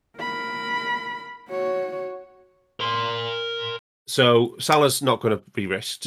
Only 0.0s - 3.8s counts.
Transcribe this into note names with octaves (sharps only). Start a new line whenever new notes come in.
A#4 B5
F#4 C#5
A#4 C6